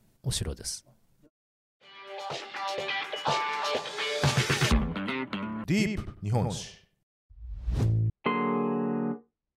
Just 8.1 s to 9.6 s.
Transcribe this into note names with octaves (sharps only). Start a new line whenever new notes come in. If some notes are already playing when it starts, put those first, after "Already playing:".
D3 F#3 A#3 G#4 C6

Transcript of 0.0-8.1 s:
お城です。ディープ日本史。